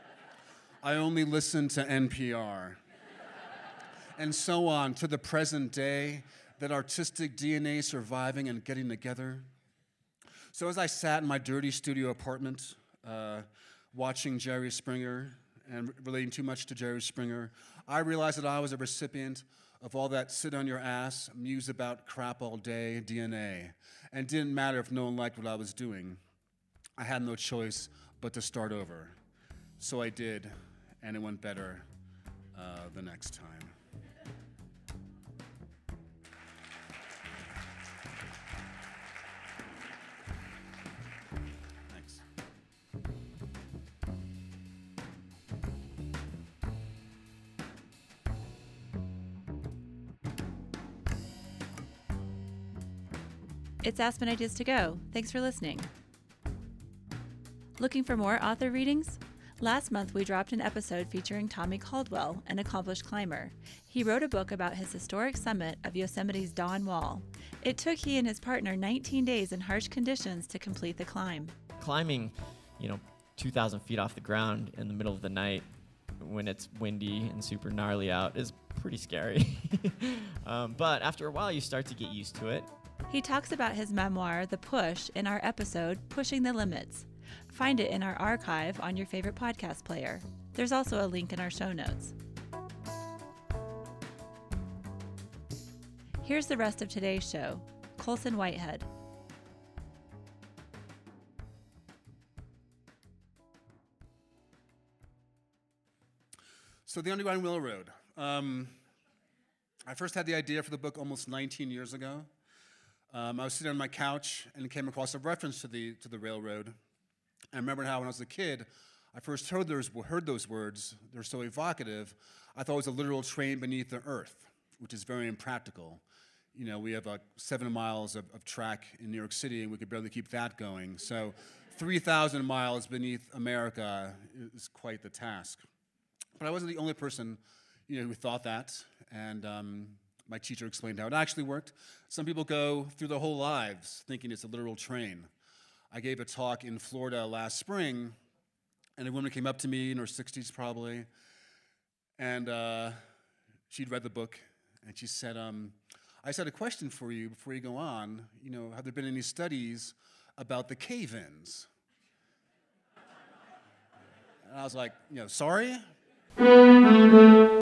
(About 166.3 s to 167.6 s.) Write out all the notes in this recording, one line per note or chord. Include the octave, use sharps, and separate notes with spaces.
B3
A3
A3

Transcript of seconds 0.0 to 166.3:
I only listen to NPR. and so on to the present day, that artistic DNA surviving and getting together. So as I sat in my dirty studio apartment, uh, watching Jerry Springer and relating too much to Jerry Springer, I realized that I was a recipient of all that sit on your ass, muse about crap all day DNA. And didn't matter if no one liked what I was doing. I had no choice but to start over. So I did, and it went better uh, the next time. It's Aspen Ideas to Go. Thanks for listening. Looking for more author readings? Last month, we dropped an episode featuring Tommy Caldwell, an accomplished climber. He wrote a book about his historic summit of Yosemite's Dawn Wall. It took he and his partner 19 days in harsh conditions to complete the climb. Climbing, you know, 2,000 feet off the ground in the middle of the night when it's windy and super gnarly out is pretty scary. um, but after a while, you start to get used to it. He talks about his memoir, The Push, in our episode, Pushing the Limits. Find it in our archive on your favorite podcast player. There's also a link in our show notes. Here's the rest of today's show Colson Whitehead. So, the Underground Railroad. Um, I first had the idea for the book almost 19 years ago. Um, I was sitting on my couch and came across a reference to the, to the railroad. I remember how when I was a kid, I first heard those, heard those words. They're so evocative. I thought it was a literal train beneath the earth, which is very impractical. You know, we have uh, seven miles of, of track in New York City, and we could barely keep that going. So, 3,000 miles beneath America is quite the task. But I wasn't the only person, you know, who thought that. And um, my teacher explained how it actually worked. Some people go through their whole lives thinking it's a literal train. I gave a talk in Florida last spring, and a woman came up to me in her 60s probably, and uh, she'd read the book, and she said, um, I just had a question for you before you go on. You know, have there been any studies about the cave-ins? And I was like, you know, sorry?